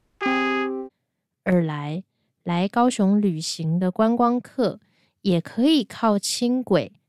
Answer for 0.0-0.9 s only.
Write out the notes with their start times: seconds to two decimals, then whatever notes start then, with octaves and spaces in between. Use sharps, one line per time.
0.21 C4 G4 G#4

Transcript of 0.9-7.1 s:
二来来高雄旅行的观光客也可以靠轻轨。